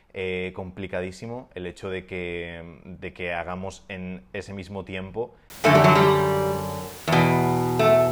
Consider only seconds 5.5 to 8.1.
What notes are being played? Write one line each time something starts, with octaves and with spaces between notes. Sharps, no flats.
F#2 D3 A3
G3
F#3
G3
E2 B2
A3